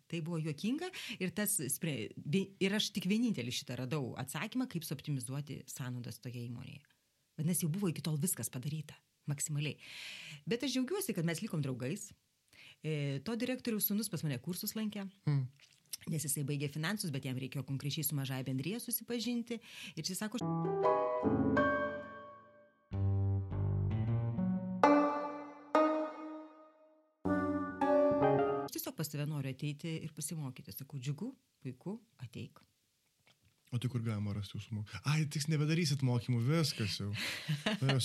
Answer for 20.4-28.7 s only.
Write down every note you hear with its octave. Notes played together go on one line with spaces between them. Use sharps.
E3
G4
B4 D#5 G#5 B5 C#6
F2 A2 C#3
D5 C#6 G6
G2
G1
A2
A#2
F#3
D4
D#4
F#2 D4
C#4 D4 F#4 G#5 A5
C#3 G#4 D#5 G5
G#4 F5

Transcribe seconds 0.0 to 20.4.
tai buvo juokinga ir, tas, ir aš tik vienintelį šitą radau atsakymą, kaip suoptimizuoti sąnaudas toje įmonėje. Vadinasi, jau buvo iki tol viskas padaryta, maksimaliai. Bet aš džiaugiuosi, kad mes likom draugais. E, to direktoriaus sunus pas mane kursus lankė. Hmm. Nes jisai baigė finansus, bet jam reikėjo konkrečiai su mažai bendryje susipažinti. Ir jis sako,